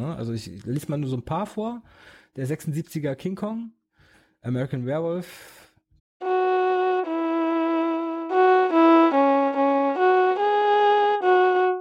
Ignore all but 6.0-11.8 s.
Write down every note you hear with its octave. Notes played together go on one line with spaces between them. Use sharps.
F#4
E4
F#4
E4
C#4
C#4
F#4
G#4
F#4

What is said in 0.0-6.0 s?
Ne? Also ich lese mal nur so ein paar vor. Der 76er King Kong, American Werewolf,